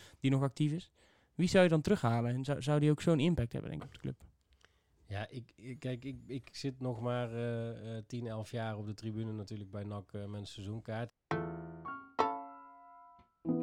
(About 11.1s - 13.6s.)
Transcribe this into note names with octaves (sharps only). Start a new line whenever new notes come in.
E2 A3 F4
C#6 F6
C#4 A4 F5 B5 E6
E3 B3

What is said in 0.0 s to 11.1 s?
die nog actief is. Wie zou je dan terughalen? En zou, zou die ook zo'n impact hebben, denk ik, op de club? Ja, ik, ik- kijk, ik, ik zit nog maar eh, eh, 10, 11 jaar op de tribune natuurlijk bij NAC eh, met een seizoenkaart.